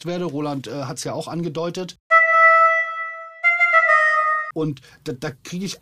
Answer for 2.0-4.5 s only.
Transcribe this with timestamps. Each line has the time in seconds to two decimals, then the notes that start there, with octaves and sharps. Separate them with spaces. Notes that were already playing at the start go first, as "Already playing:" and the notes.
2.11 E5
2.33 E5
3.44 F5
3.60 F5
3.73 E5
3.88 D#5